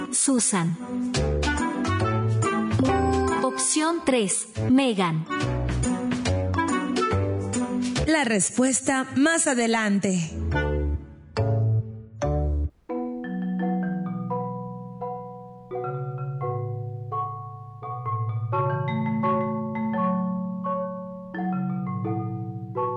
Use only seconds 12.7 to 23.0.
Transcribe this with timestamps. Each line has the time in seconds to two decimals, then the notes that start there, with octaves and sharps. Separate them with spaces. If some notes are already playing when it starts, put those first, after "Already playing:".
12.89 B3 E4 B4 F#5
13.24 F#3
13.42 F#3
13.59 F#3 E4 B4 F#5
13.83 E3
14.06 B2
14.30 B4 F#5 B5
15.01 B4 F#5 B5
15.71 B2 F#4 B4 F#5
15.84 C#3
15.95 B2
16.18 C#3
16.41 A2 F#4 B4 F#5
17.11 A4 F#5 C#6
17.82 B2 A4 F#5 C#6
18.06 A2
18.30 B2
18.52 C#3 F#4 C#5 A5 C#6
18.70 E3
18.88 A3
19.06 A3
19.23 A3 F#4 C#5 A5 C#6
19.41 A3
19.76 A3
19.93 F#3 C#5 A5 C#6
20.64 C#5 A5 C#6
21.34 F#3 E4 A4 F#5
21.53 C#3
21.70 B2
21.87 A2
22.04 B2 E4 A4 F#5
22.75 F#4 B4 A5 C#6